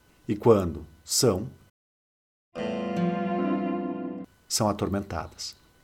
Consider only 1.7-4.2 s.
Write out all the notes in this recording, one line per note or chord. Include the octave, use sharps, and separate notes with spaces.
E2 A2 G3 F4
F3
C4 D4 E4